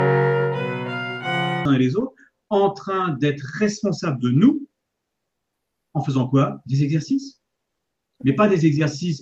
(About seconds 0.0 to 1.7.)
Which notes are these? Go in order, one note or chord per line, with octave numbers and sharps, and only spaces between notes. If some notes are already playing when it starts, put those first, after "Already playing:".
Already playing: C#3 F#3 A#4
B2 F#3 B4
F5
C#3 F3 F#5